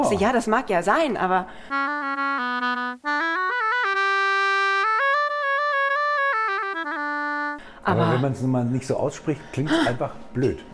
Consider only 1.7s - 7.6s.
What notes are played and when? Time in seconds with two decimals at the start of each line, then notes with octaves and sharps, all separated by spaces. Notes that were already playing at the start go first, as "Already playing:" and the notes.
1.71 C#4
1.87 D4
2.02 C#4
2.16 C#4
2.39 B3
2.61 B3
2.75 B3
3.05 D4
3.20 E4
3.36 F#4
3.51 B4
3.61 A4
3.72 B4
3.84 G4
3.95 G4
4.84 A4
4.99 C#5
5.14 D5
5.29 D5
5.43 C#5
5.58 D5
5.73 C#5
5.90 C#5
5.96 D5
6.18 C#5
6.33 A4
6.48 G4
6.58 A4
6.63 G4
6.74 E4
6.84 D4
6.92 E4
6.96 D4